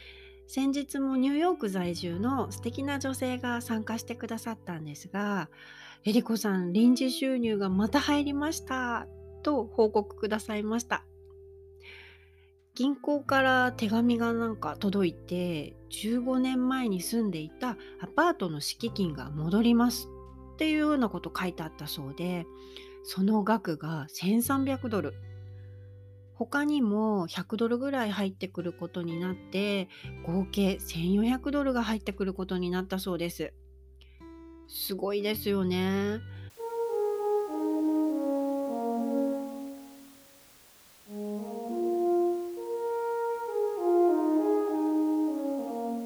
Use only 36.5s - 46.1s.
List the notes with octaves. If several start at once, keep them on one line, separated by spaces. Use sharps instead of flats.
A#4
G#4
G#4
D#4
D#4
C#4
A#3
C#4
G#3
A#3
F4
A#4
G#4
F4
D#4
G#4
D#4
C#4
A#3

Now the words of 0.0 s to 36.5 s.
先日もニューヨーク在住の素敵な女性が参加してくださったんですが、えりこさん、臨時収入がまた入りましたと報告くださいました。銀行から手紙がなんか届いて、15年前に住んでいたアパートの敷金が戻ります っていうようなこと書いてあったそうで、その額が1300ドル。他にも100ドルぐらい入ってくることになって 合計1400ドルが入ってくることになったそうです。すごいですよね。